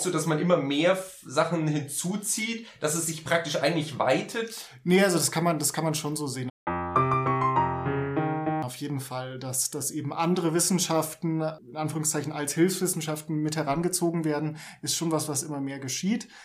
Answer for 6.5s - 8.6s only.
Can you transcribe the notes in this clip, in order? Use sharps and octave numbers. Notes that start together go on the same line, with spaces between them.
F2
C3 D6
D6
C3 C#6
C6
F2 A#5
C#3
D#3
D#3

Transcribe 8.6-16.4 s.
auf jeden Fall, dass, dass eben andere Wissenschaften, in Anführungszeichen als Hilfswissenschaften mit herangezogen werden, ist schon was, was immer mehr geschieht.